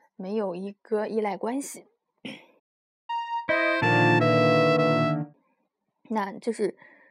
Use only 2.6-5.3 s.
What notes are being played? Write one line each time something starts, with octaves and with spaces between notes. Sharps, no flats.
A#5
E4 C5 D#5
A#2 D3 D#3 F3 A#3 A5
B4 E5
E5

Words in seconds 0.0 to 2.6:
没有一个依赖关系。